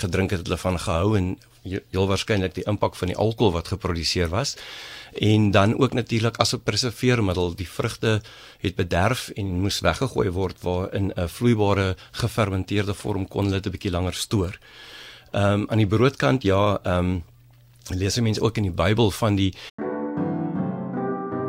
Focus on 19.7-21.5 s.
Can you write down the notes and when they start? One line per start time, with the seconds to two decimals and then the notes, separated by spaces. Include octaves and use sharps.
19.78 A3 D4 F#4 B4
20.17 D3 E3 F#3 A3 C4
20.55 C3 F#3 A3 C4
20.93 B3 D#4 G4
21.32 C3 B3 D#4 G4